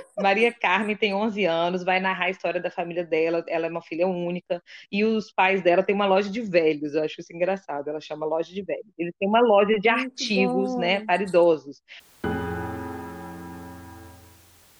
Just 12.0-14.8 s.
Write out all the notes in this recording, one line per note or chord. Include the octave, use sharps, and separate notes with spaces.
F2 A2 G#4 F#6